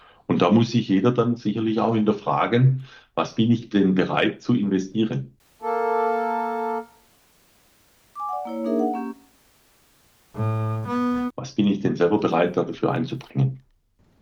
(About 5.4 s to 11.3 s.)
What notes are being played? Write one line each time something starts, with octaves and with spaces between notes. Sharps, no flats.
A#3 A4
G#5 D6
D5 F#5
A#3 E4 C#5
A#3 D4 D#4 G#4 A#4 E5
F#5
A#3 C#4 G4
A2
B3